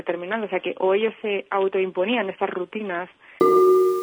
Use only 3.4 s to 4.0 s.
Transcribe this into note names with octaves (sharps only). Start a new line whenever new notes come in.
F#4